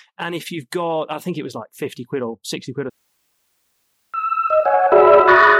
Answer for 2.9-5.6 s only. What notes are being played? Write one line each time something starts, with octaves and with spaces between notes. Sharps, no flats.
E6
D#5
C#5 F#5 G#5
F#4 G#4 D5 E5 B5 E6
B5 C#6 D#6 F#6 A6 A#6